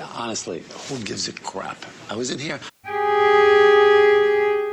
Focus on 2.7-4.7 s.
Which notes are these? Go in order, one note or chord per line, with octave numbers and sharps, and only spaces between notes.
G4 G#4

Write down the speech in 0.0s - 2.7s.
Honestly, who gives a crap? I was in here.